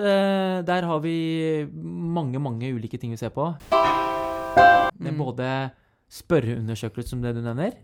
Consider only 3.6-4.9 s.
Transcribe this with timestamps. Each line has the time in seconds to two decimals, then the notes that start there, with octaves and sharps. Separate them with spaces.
3.72 E4 G4 C5
4.57 E4 G4 C5 F5